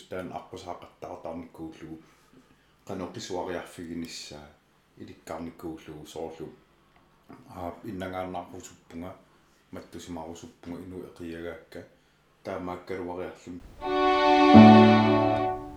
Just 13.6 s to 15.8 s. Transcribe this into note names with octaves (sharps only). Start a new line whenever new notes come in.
D4 F#4
A2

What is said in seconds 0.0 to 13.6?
таан аққусаақаттаартарниккууллугу каноқисуариарфигиниссаа иликкарниккууллугу соорлу. Аа иннагааннарпусуппунга маттусимарусуппунга ину эқиагаакка таамааккалуариарлум